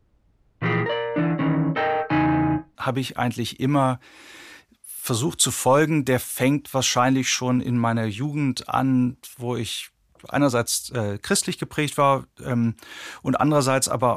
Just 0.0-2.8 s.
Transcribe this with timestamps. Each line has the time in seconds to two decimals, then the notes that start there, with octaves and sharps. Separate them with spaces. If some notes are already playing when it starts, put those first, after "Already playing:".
0.62 A#2 E3 F3 C#4 G4 G#4
0.86 A#4 D5
1.16 D3 E3 D4
1.39 D#3 E3 C#4
1.76 A4 A#4 D#5 G5
2.10 E2 C#3 D#4 G#5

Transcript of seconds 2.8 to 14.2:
habe ich eigentlich immer versucht zu folgen. Der fängt wahrscheinlich schon in meiner Jugend an, wo ich einerseits äh, christlich geprägt war ähm, und andererseits aber